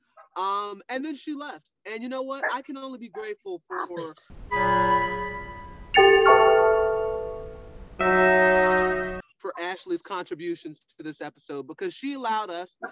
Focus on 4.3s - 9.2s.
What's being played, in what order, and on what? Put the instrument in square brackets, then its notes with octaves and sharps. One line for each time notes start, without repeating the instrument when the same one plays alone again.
[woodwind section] A#2 F#3 G#4 B5
[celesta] G4 A4 G5 A6 C#7 F7
A4 B4 E5 A5 C#6 F6
[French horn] F#3 [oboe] D#4 [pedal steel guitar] E5